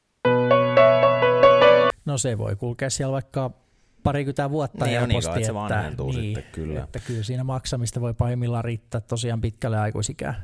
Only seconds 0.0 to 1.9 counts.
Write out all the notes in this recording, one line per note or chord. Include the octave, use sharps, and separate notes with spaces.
B2 B4
C#5
C#5 E5
C#5
B4
C#5
B4 D5